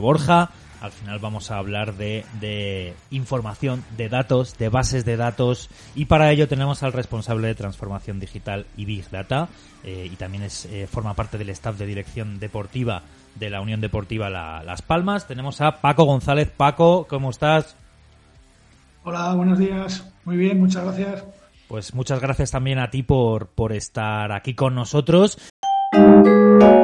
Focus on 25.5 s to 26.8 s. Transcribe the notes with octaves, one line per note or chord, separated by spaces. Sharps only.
G5
G3 G#3 D#4 G4 D#5 F5
G#3 G#4 B4 D6
A#3 F#4 C#5 D#5 F5 G#5